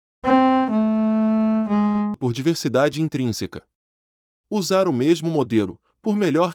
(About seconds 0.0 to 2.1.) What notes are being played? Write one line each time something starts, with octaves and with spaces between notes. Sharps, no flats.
C4
A3
G#3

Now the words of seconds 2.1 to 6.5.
por diversidade intrínseca. Usar o mesmo modelo, por melhor